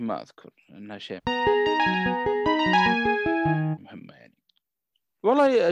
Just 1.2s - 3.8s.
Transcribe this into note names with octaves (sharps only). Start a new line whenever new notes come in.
B3 A#5
G#4
D#4 A#5
G#5
F#3
A#5
B3
G#4
D#4 B5
A#5
F#3
G#5
A#3
G#4
E4
D#3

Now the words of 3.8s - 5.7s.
مهمة يعني. والله